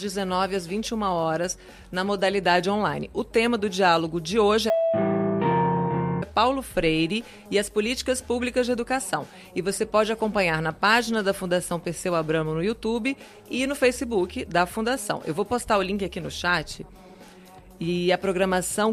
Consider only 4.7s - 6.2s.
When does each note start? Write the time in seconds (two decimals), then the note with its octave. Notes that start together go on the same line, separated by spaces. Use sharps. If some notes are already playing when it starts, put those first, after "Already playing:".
Already playing: E5
4.94 A2 E3 G3
5.41 F2 C#3 F3 A#4
5.90 F2 C#3 F3